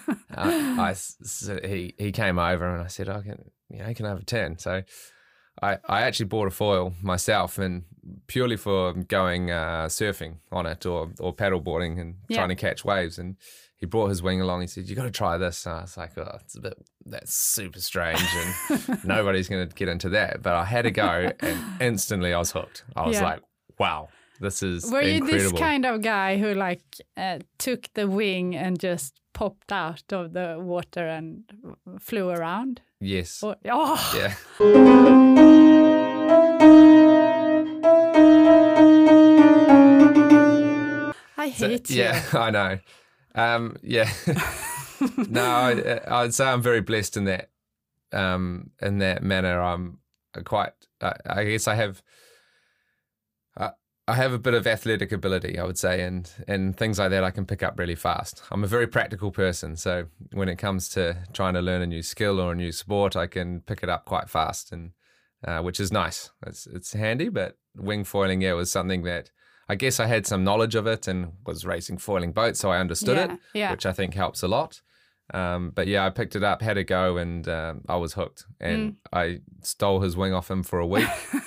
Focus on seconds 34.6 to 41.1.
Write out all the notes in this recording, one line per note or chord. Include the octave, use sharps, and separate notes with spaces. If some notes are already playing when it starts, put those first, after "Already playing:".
Already playing: G3 G#3
C4
B3
C4
D#4
E4
D#4
E4
D#4
E4
D#4
D#4
D4
C#4
D4
D4
D4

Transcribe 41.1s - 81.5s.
I So- hate you. yeah, I know. Um, yeah. no, I, I'd say I'm very blessed in that, um, in that manner. I'm quite. I, I guess I have. I, I have a bit of athletic ability, I would say, and and things like that I can pick up really fast. I'm a very practical person, so when it comes to trying to learn a new skill or a new sport, I can pick it up quite fast, and uh, which is nice. It's it's handy, but wing foiling, yeah, was something that I guess I had some knowledge of it and was racing foiling boats, so I understood Yeah, it, yeah. which I think helps a lot. Um, but yeah, I picked it up, had a go, and um, I was hooked. And Mm. I stole his wing off him for a week,